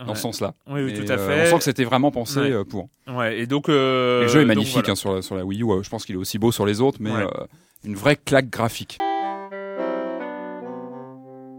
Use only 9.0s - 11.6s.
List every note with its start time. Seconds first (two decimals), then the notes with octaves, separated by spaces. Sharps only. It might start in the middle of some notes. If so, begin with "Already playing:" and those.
Already playing: E4 G4
9.20 G3
9.48 G3
9.76 F#3 C4 E4
10.04 F#3
10.19 B3 D4
10.33 F#3
10.61 C3 B3
10.90 C3
11.03 C4
11.18 C3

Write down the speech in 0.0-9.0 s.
dans ce sens-là. Oui, tout à euh, fait. on sent que c'était vraiment pensé euh, pour. Ouais, et donc. le jeu est magnifique hein, sur, la, sur la Wii U. Je pense qu'il est aussi beau sur les autres, mais une vraie claque graphique.